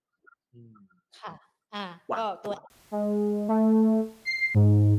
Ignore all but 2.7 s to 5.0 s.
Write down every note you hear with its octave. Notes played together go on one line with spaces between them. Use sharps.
G#3
A3
C7
G#2